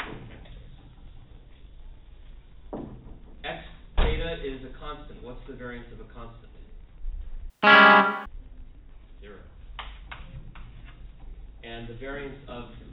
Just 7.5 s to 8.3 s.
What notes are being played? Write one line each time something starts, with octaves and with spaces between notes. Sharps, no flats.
G3 G#3 C#4 E4